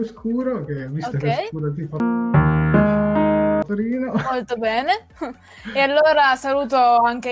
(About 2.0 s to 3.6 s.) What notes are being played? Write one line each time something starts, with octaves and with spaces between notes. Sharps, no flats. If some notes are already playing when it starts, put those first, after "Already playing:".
Already playing: F3 A#3
D#2
G#3
D#4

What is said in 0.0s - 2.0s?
Oscuro, che visto okay. che Oscuro è tipo